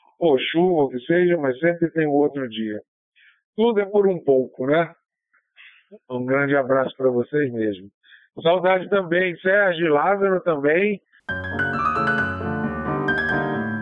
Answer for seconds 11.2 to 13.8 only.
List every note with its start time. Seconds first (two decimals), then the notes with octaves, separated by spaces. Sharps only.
11.29 F#2 G6
11.44 G#6
11.51 C#3 F#3 A#3 D4
11.59 F#6
11.73 D#2 E6
11.79 D6
11.85 D#6
11.95 C#3 E3 A3 E6
12.07 F#6
12.18 F#2 F#6
12.40 D3 F3 A3
12.63 D#2
12.85 D3 G3 B3 D#4
13.08 D#2 G6
13.18 G#6
13.29 D3 G3 A#3 D#4 G6
13.53 A2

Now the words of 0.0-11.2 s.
ou chuva, o que seja, mas sempre tem outro dia. Tudo é por um pouco, né? Um grande abraço para vocês mesmo. Saudade também, Sérgio Lázaro também.